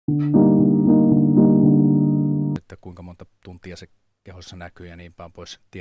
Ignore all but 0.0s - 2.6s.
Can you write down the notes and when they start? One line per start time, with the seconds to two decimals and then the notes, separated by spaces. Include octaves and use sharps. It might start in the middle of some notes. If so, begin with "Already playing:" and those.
0.08 D3
0.34 G3 A#3 D#4
0.59 D3
0.85 G3 A#3 D#4
1.11 D3
1.36 G3 A#3 D#4
1.63 D3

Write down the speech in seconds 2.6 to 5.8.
että kuinka monta tuntia se kehossa näkyy ja niin päin pois.